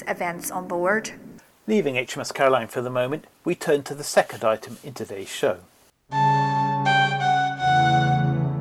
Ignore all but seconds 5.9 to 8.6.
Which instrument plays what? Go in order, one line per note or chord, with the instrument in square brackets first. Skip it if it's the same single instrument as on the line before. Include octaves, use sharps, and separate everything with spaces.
[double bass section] C#3 G3 C#4 [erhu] A5
[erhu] G5
F#5
[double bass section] E2 C#3 E3 A3 [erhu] F#5